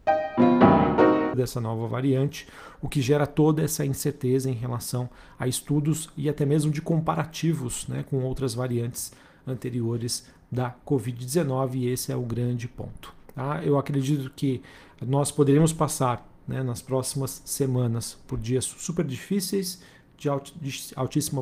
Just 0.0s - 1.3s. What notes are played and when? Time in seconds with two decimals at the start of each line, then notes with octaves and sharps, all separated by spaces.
0.07 D#5 G5
0.37 B2 F3 F4
0.61 D2 G2 C3 D#3 F#3
0.98 C4 D#4 F#4 A#4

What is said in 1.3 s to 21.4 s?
dessa nova variante, o que gera toda essa incerteza em relação a estudos e até mesmo de comparativos né, com outras variantes anteriores da Covid-19, e esse é o grande ponto. Tá? Eu acredito que nós poderíamos passar né, nas próximas semanas por dias super difíceis, de, altíssima